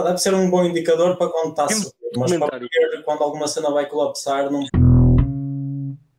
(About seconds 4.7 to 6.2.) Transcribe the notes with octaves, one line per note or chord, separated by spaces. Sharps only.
E1
C#3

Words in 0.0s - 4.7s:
deve ser um bom indicador para quando está a Temos subir, mas para ver quando alguma cena vai colapsar, não me